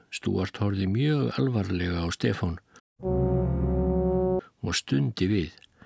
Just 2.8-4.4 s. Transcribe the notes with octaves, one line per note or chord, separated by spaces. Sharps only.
C#2 C3 F3 F#3
F#3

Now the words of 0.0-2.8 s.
Stúart horfi mjög alvarlega á Stefán